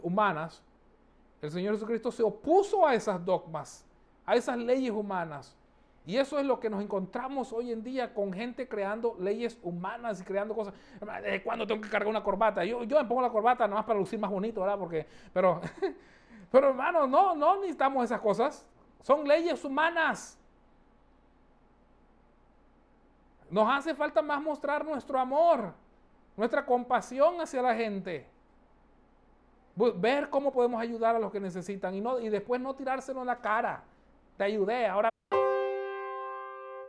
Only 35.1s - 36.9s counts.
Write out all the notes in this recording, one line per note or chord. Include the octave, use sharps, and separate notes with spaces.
G4 C5